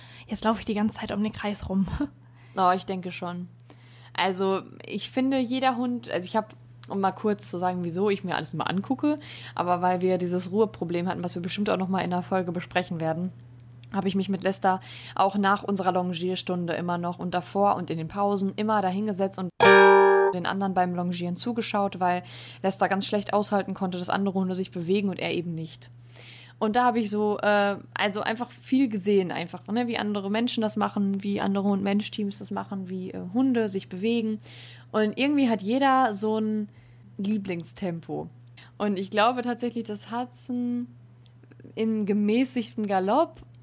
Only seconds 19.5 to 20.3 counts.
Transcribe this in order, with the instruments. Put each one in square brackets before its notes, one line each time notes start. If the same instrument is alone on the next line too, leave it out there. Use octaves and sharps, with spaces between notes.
[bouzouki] G3 A#4 G#5